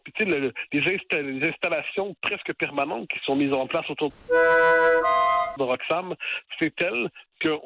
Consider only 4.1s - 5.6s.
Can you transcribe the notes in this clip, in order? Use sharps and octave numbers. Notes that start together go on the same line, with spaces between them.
E4 B4
E5 F5 C6 D#6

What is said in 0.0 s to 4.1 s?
Puis, tu sais, le, les, les installations presque permanentes qui sont mises en place autour